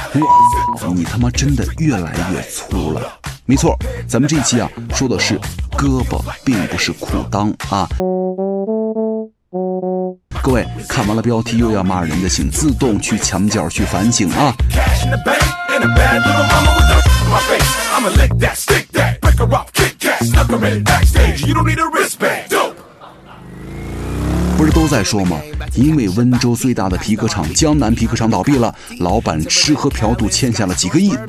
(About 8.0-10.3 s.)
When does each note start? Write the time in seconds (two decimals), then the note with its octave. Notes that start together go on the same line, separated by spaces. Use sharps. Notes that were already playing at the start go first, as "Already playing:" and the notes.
Already playing: F#3
8.38 G3
8.67 A3
8.95 A3
9.53 F#3
9.82 F#3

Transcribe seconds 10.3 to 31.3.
各位看完了标题又要骂人的，请自动去墙角去反省啊。不是都在说吗？因为温州最大的皮革厂江南皮革厂倒闭了，老板吃喝嫖赌欠下了几个亿，